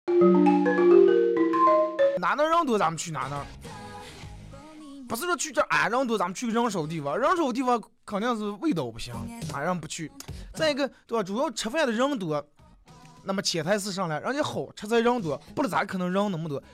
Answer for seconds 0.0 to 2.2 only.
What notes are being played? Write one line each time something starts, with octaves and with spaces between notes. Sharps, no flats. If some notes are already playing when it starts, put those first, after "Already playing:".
F4
F#3
D4
G#5
B4
F4
G4
A#4
E4
C6
D#5
C#5